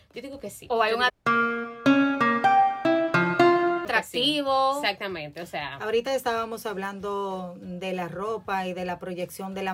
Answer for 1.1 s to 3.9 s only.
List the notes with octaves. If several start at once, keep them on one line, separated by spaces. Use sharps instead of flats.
A#3
C#4
A#3
G5
E4
F3
F4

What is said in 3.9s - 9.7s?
atractivo. Exactamente, o sea, Ahorita estábamos hablando de la ropa y de la proyección de la